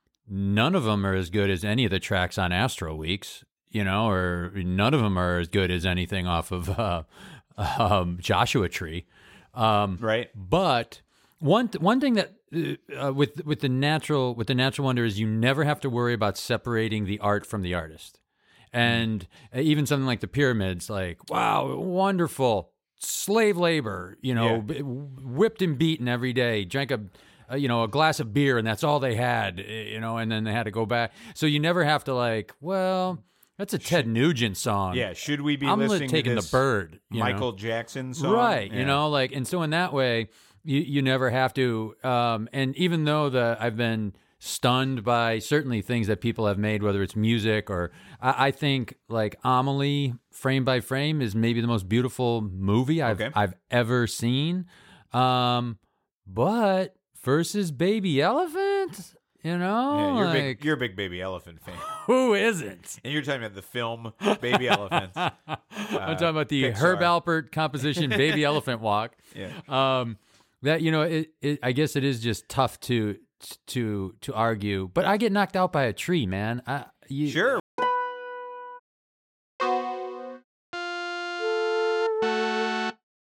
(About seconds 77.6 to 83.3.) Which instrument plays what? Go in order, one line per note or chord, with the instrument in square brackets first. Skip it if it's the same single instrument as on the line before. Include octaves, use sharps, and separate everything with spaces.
[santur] B4 B5
[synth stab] B3 F#4 C5
[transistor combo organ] F4
[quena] A4
[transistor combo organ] A3 F#4